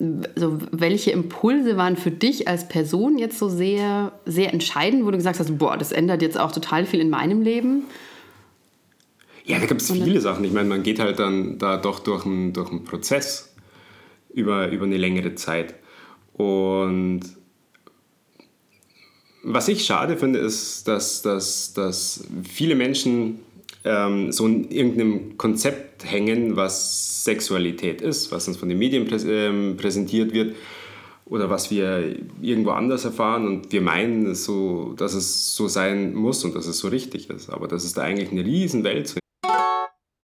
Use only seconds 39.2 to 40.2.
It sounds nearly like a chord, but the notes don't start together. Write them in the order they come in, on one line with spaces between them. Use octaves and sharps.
F#4 A4 B4 C#5